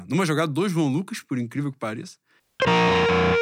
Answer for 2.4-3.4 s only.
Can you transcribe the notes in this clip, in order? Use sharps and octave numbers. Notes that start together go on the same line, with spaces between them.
C5
F3 A#4
F2
F2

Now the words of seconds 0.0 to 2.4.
Numa jogada do João Lucas, por incrível que pareça.